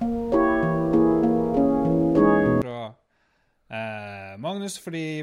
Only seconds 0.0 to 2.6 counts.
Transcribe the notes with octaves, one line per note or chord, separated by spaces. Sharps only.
A#3
E4 G4 C#5
E3
A#3 E4 G#4
A#3
C#4 G#4
E3
G#3 D#4 G#4 C#5
B2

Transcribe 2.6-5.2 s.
se eh, Magnus fordi